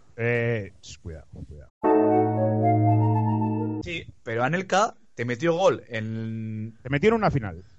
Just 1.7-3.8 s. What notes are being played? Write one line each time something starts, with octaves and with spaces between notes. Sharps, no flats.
A2 A3 D#4 F#4 A5
F#5
C#5
F5
A5
A#5
A5
A#5
A5
A#4